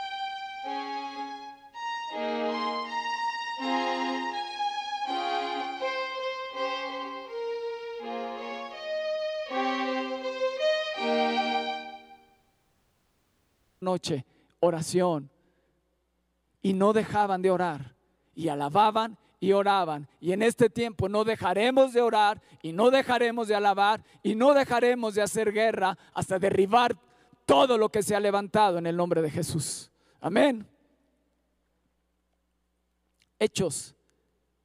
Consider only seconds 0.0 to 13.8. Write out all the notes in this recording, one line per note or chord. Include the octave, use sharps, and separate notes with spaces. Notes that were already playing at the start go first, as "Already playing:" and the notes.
Already playing: G5
C#4 G#4 G#5
A#5
A#3 D#4 G#4
C6
A#5
C4 F4 G#4 A#5
G#5
C#4 F4 G#4 G5
C5
C5
C#4 G4 C5
C5
A#4
A#3 F4 G#4 C5
C#5
D#5
C4 G4 C#5
C5
C5
D#5
A#3 D#4 G4 G5